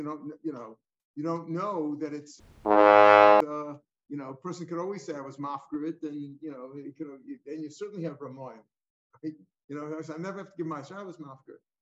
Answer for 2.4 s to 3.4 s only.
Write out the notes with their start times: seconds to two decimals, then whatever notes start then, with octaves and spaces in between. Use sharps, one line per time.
2.66 G#2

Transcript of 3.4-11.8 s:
uh, you know, a person could always say I was mafkarit, and you know, you could, then you certainly have Ramoyim. You know, I never have to give my shot, I was mafkarit.